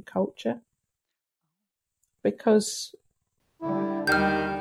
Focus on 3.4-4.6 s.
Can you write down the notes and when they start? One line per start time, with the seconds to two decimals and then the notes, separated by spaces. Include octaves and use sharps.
3.62 D3 G3 E4
4.07 D#2 D3 D#3 G3 G4 F6 G6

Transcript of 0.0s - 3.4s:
culture because